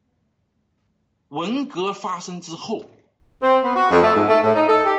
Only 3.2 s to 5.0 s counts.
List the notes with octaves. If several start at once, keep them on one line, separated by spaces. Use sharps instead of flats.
C4
B3
F#4
F2
A3
G#2
A3
A2
D#4
A4
G4